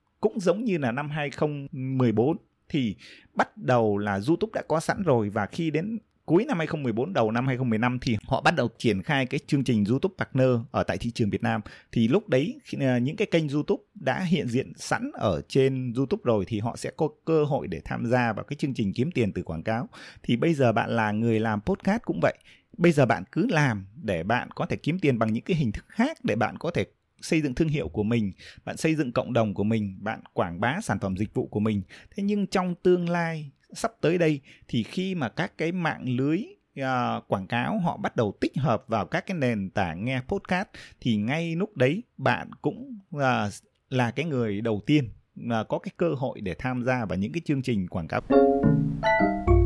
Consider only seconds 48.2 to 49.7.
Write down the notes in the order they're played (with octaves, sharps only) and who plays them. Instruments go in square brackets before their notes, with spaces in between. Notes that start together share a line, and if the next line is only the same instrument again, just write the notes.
[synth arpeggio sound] C4 C#4 G#4 C#5 F5
C3 D#3 A3 C#4
E5 A5 F#6 B6
G3 D#4 F5
B1 G2 F4 C#6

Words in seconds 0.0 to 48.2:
cũng giống như là năm 2014 thì bắt đầu là YouTube đã có sẵn rồi. Và khi đến cuối năm 2014 đầu năm 2015 thì họ bắt đầu triển khai cái chương trình YouTube Partner ở tại thị trường Việt Nam. Thì lúc đấy à, những cái kênh YouTube đã hiện diện sẵn ở trên YouTube rồi thì họ sẽ có cơ hội để tham gia vào cái chương trình kiếm tiền từ quảng cáo. Thì bây giờ bạn là người làm podcast cũng vậy. Bây giờ bạn cứ làm để bạn có thể kiếm tiền bằng những cái hình thức khác để bạn có thể xây dựng thương hiệu của mình, bạn xây dựng cộng đồng của mình, bạn quảng bá sản phẩm dịch vụ của mình. Thế nhưng trong tương lai sắp tới đây thì khi mà các cái mạng lưới uh, quảng cáo họ bắt đầu tích hợp vào các cái nền tảng nghe podcast thì ngay lúc đấy bạn cũng uh, là cái người đầu tiên là có cái cơ hội để tham gia vào những cái chương trình quảng cáo